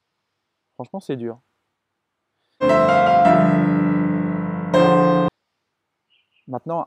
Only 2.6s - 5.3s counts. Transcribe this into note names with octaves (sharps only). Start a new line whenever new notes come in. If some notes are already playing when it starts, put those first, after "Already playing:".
Already playing: G1 F2 D3 A3 C4 C5
E5
F5
F5
G1 G2 F3 E5
E2 D3 F3 C5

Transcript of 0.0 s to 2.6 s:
Franchement, c'est dur.